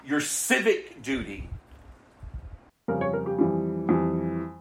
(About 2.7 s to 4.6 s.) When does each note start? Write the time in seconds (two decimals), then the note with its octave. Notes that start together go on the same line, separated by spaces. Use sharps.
2.88 F2 C#3 G3 A#4
3.01 C#5
3.13 A#4
3.26 G4
3.38 F2 E3 G3
3.89 F2 E3 G3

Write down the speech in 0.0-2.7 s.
your civic duty.